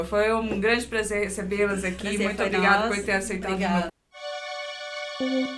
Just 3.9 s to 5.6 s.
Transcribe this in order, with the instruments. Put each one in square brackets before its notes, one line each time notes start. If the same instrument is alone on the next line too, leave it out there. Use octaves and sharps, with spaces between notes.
[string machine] D5 F#5 C#6
[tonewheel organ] C4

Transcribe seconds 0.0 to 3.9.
Foi um grande prazer recebê-las aqui. Prazer Muito obrigada por ter aceitado o Obrigada.